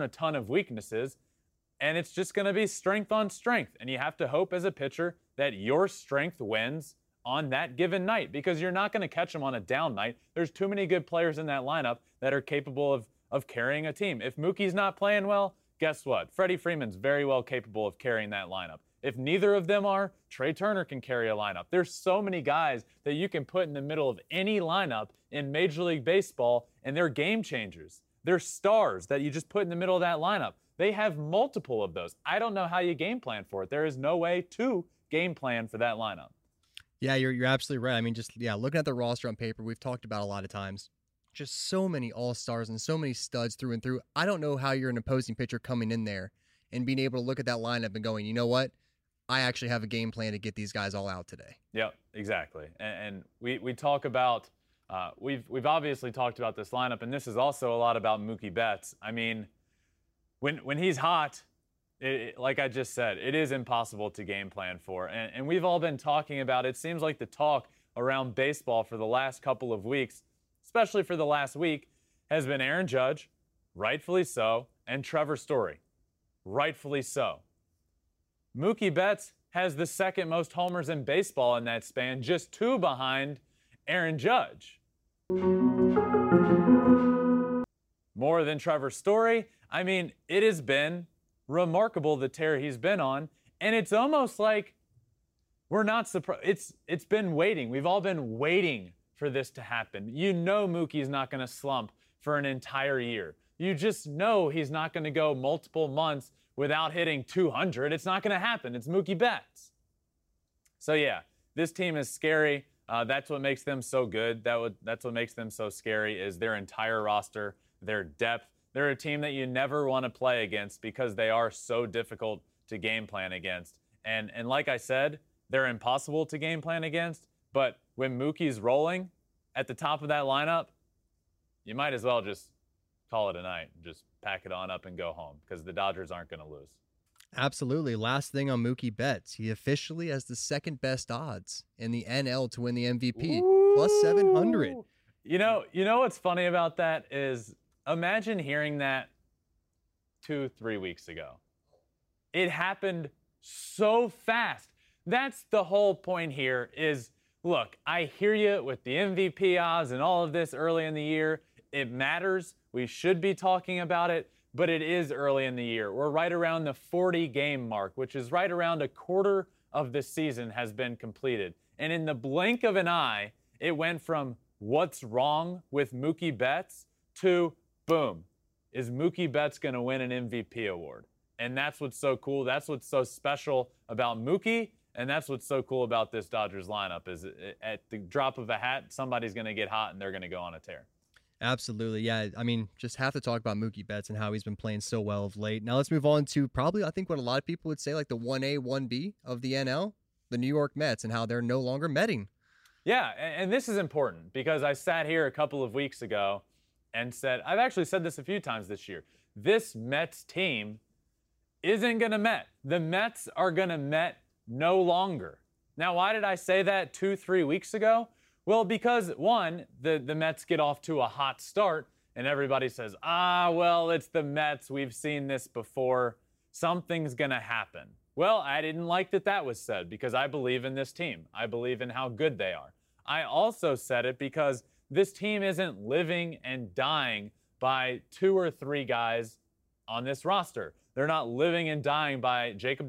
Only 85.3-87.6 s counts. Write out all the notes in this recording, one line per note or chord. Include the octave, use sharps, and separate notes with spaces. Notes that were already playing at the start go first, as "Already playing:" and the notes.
Already playing: F#3
F#3
B2
F#3
G#4
G#4
F3
F3
B3
B3